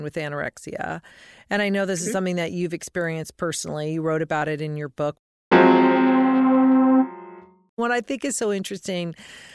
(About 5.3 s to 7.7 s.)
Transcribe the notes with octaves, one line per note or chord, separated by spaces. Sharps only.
F3 F#3 G#3 C4